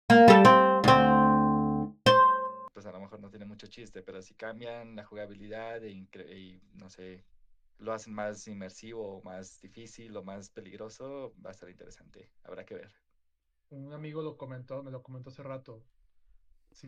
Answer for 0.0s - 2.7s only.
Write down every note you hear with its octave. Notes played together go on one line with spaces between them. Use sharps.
A#3
G3 A4
C4
D2 C4
C5